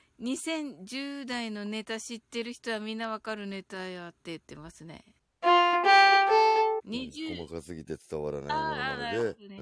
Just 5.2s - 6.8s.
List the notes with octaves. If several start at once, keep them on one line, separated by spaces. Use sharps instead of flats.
F4
G4
A4